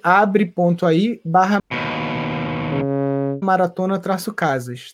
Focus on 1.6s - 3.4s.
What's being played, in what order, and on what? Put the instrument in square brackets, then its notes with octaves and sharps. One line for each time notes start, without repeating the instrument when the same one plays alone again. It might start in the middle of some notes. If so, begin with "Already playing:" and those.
[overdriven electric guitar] D#2 B2
[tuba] C#3